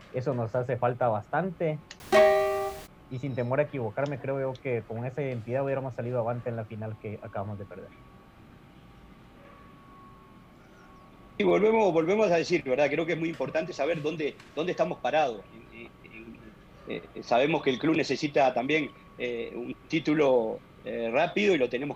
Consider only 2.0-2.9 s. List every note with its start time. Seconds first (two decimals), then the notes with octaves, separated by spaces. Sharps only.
2.12 G4 D#5 C#6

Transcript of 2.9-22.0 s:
y sin temor a equivocarme, creo yo que con esa identidad hubiéramos salido avante en la final que acabamos de perder. Y volvemos, volvemos a decir, ¿verdad? Creo que es muy importante saber dónde, dónde estamos parados. Eh, sabemos que el club necesita también eh, un título eh, rápido y lo tenemos